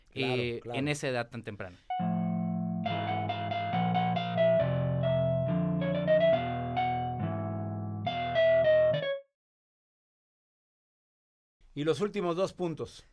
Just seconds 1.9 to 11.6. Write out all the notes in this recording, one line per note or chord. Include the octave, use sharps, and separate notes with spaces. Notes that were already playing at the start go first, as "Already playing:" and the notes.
Already playing: F#5
A2 F3
G#2 E3 F5
F#5
F5
F5
A#2 F3 F#5
F#5
F5
E5
F2 C3 D5
E5
F2 D3 F3
C#5
D5
D#5
E5
E2 B2 F5
F#5
G#2 E3
E2 B2 F5
E5
D#5
D#3 D5
C#5